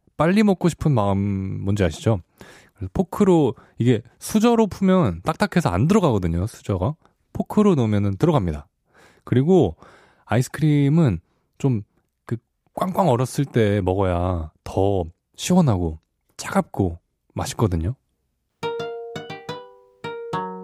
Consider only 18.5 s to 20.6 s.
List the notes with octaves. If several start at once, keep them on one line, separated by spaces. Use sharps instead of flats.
A#4
F5
F#5
G4
B4
A#4
F#3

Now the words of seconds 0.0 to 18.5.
빨리 먹고 싶은 마음 뭔지 아시죠? 그래서 포크로 이게 수저로 풀면 딱딱해서 안 들어가거든요. 수저가 포크로 넣으면은 들어갑니다. 그리고 아이스크림은 좀그 꽝꽝 얼었을 때 먹어야 더 시원하고 차갑고 맛있거든요.